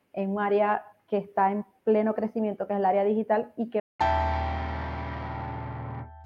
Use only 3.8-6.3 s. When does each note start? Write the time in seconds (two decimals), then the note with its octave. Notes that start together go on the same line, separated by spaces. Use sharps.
4.01 D#2 A#2 C#3 G3 E5 G5 A5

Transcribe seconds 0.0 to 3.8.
en un área que está en pleno crecimiento, que es el área digital, y que